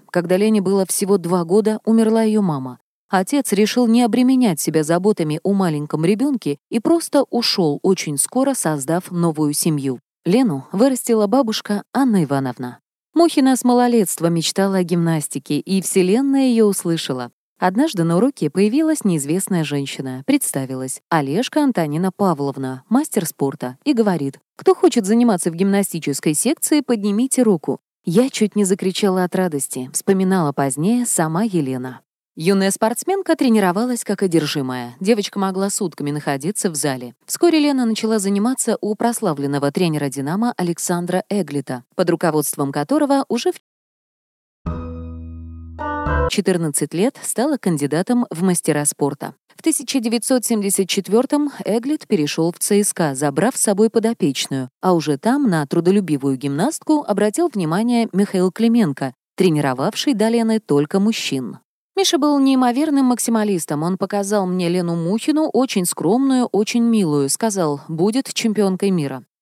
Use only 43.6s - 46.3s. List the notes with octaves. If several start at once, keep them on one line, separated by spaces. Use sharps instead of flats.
E2 D#6
D4 A#5
D2 B4 C5 E5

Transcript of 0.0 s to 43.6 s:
Когда Лене было всего два года, умерла ее мама. Отец решил не обременять себя заботами о маленьком ребенке и просто ушел очень скоро, создав новую семью. Лену вырастила бабушка Анна Ивановна. Мухина с малолетства мечтала о гимнастике, и Вселенная ее услышала. Однажды на уроке появилась неизвестная женщина, представилась Олежка Антонина Павловна, мастер спорта, и говорит, кто хочет заниматься в гимнастической секции, поднимите руку. Я чуть не закричала от радости, вспоминала позднее сама Елена. Юная спортсменка тренировалась как одержимая. Девочка могла сутками находиться в зале. Вскоре Лена начала заниматься у прославленного тренера «Динамо» Александра Эглита, под руководством которого уже в